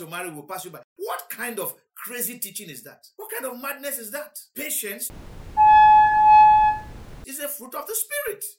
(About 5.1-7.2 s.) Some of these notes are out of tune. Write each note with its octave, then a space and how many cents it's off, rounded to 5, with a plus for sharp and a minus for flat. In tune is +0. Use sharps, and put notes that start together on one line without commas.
G#5 +45